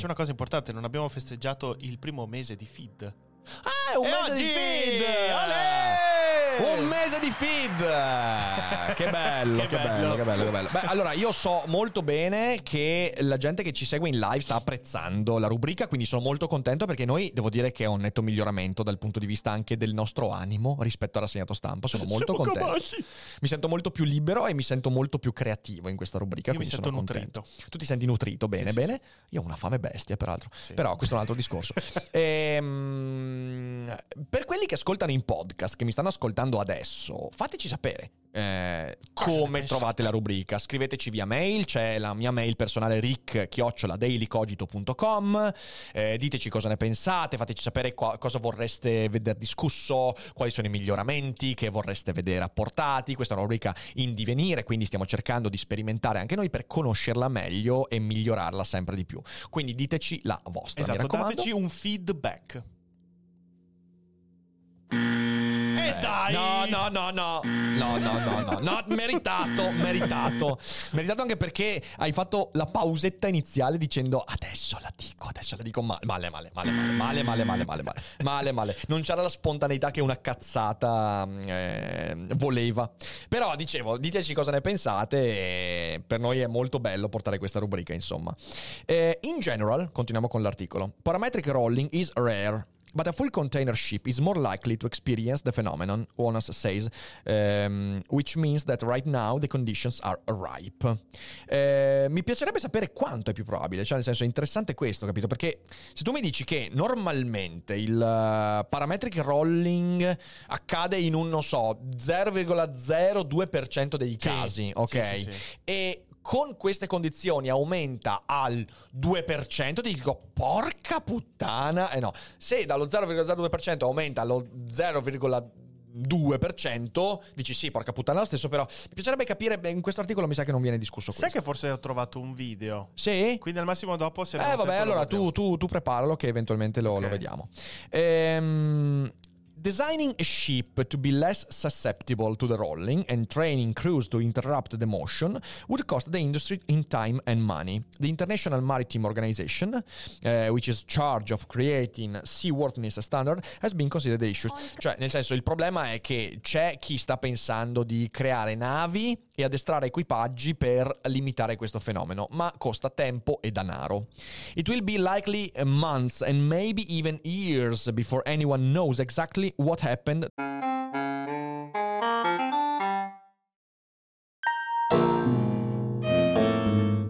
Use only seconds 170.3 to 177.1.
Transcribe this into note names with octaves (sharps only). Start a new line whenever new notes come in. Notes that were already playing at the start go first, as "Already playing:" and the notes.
C#3
C4
C#3
D3
G#3
A#3
F3
C4
D4
G3
A#5 G6
A#1 D3 E5
G#2 B2
F2 A3 D#5
A2 A#3 A4
G#2